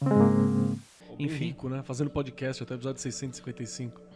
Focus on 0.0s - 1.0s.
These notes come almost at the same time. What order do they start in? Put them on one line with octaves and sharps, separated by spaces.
C#3 C4 G#3 G#2 A#3